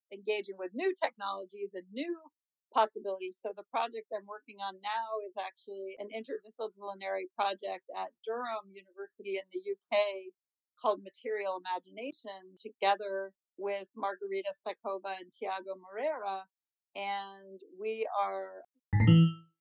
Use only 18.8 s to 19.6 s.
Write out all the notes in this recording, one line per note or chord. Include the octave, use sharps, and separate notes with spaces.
G#2
A2
E3